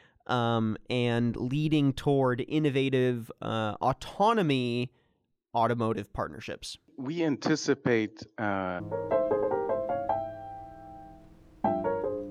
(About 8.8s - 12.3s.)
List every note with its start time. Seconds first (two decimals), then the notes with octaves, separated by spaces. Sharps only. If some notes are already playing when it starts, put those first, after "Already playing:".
Already playing: G#2 E3
8.91 A#4 C#5
9.11 C5 E5
9.31 G#4 C5
9.43 C5
9.51 G4 A#4
9.69 C5 E5
9.89 C#5 F5
10.09 E5 G5
11.64 G2 F3 E5 G5
11.84 A#4 C#5
12.03 G#4 C5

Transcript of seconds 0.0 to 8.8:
um, and leading toward innovative uh, autonomy automotive partnerships? We anticipate, uh,